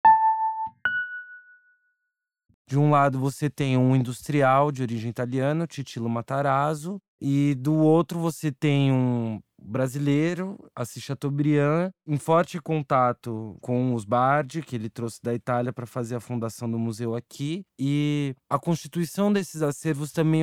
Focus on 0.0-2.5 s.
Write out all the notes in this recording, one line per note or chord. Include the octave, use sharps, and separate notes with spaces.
A5
F#6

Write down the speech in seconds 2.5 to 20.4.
De um lado você tem um industrial de origem italiana, Titilo Matarazzo, e do outro você tem um brasileiro, Assis Chateaubriand, em forte contato com os Bardi, que ele trouxe da Itália para fazer a fundação do museu aqui. E a constituição desses acervos também